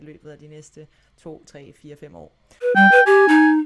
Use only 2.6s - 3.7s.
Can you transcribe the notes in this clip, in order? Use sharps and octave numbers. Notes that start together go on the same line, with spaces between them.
B4
G3 G5
B4
G4 G#5
D#4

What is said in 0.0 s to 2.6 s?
løbet af de næste 2, 3, 4, 5 år?